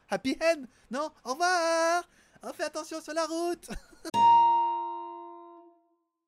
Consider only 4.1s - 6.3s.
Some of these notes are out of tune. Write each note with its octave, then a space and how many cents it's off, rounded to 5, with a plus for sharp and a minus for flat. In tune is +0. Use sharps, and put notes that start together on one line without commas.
F4 -30 A#5 +0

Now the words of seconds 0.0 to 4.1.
Happy end. Non, au revoir. Oh, fais attention sur la route.